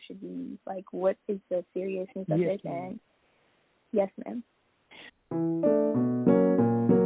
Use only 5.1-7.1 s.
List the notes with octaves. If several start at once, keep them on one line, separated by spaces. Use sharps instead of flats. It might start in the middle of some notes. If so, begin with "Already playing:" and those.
E3
A3 D4
B2
F#3 A#3 C#4
A#2
F#3 A#3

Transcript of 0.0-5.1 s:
Should we like what is the seriousness of Yes, this ma'am. and yes ma'am.